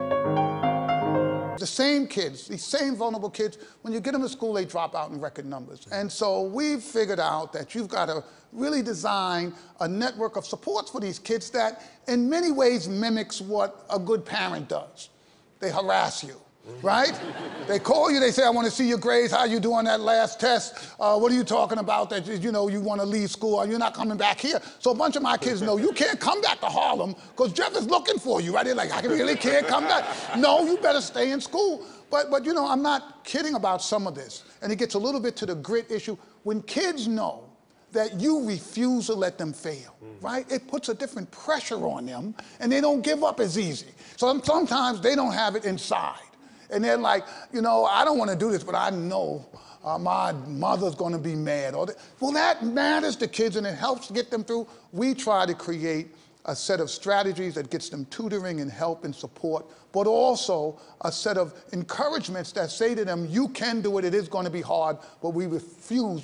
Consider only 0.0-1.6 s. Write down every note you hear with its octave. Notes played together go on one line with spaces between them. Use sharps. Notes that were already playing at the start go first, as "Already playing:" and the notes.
Already playing: G#1 C#5
C#5
G#2 D#3
G5
G#1 F5
F5
G#2 D#3
C5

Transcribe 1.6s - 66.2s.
the same kids, these same vulnerable kids, when you get them to school, they drop out in record numbers. And so we've figured out that you've got to really design a network of supports for these kids that, in many ways, mimics what a good parent does. They harass you. Right? they call you, they say, I want to see your grades. How you doing that last test? Uh, what are you talking about that you know you want to leave school or you're not coming back here? So a bunch of my kids know you can't come back to Harlem because Jeff is looking for you, right? They're like, I really can't come back. No, you better stay in school. But but you know, I'm not kidding about some of this. And it gets a little bit to the grit issue. When kids know that you refuse to let them fail, right? It puts a different pressure on them and they don't give up as easy. So sometimes they don't have it inside. And they're like, you know, I don't want to do this, but I know uh, my mother's going to be mad. Or well, that matters to kids and it helps get them through. We try to create a set of strategies that gets them tutoring and help and support, but also a set of encouragements that say to them, you can do it, it is going to be hard, but we refuse